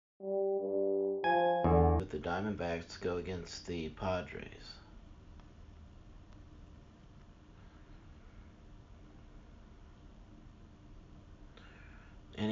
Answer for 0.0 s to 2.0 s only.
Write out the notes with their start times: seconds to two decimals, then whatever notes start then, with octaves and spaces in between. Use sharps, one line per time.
0.22 G3
0.60 G2
1.24 F3 G#5
1.64 E2 D3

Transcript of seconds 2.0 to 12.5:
with the Diamondbacks to go against the Padres. And